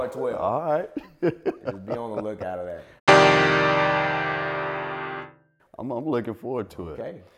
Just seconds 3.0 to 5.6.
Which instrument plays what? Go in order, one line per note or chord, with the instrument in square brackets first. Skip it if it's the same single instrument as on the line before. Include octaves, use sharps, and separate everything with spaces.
[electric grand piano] C2 F2 D#3 G4 D5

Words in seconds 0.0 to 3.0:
Or 12. All right. Just be on the lookout of that.